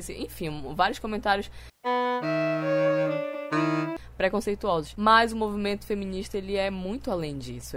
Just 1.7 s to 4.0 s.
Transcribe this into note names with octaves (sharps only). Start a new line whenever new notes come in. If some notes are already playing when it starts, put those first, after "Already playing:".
B3 F#5
D#3 E5
C#5
D4
D#3 E4